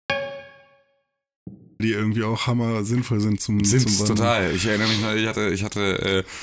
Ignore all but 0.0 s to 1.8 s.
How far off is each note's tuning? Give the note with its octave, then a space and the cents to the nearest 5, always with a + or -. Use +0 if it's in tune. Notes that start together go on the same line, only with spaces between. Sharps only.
C#5 +0 G#5 -40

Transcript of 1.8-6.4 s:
die irgendwie auch hammer sinnvoll sind zum Sind's zum Wandern. total. Ich erinnere mich noch, ich hatte, ich hatte äh,